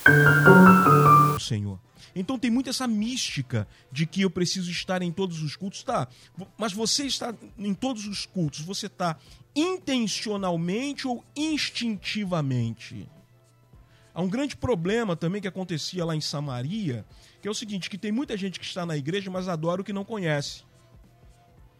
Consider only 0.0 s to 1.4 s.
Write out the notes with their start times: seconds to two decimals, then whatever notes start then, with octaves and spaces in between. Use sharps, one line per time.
0.06 D3 G6
0.26 F6
0.46 F#3 F6
0.66 E6
0.86 D3 D#6
1.05 D6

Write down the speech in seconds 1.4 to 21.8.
Senhor. Então tem muito essa mística de que eu preciso estar em todos os cultos. Tá, mas você está em todos os cultos, você está intencionalmente ou instintivamente? Há um grande problema também que acontecia lá em Samaria, que é o seguinte, que tem muita gente que está na igreja, mas adora o que não conhece.